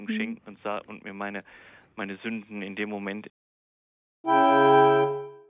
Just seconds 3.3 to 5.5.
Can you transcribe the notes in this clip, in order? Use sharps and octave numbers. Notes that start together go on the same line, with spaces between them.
C#3 E4 G5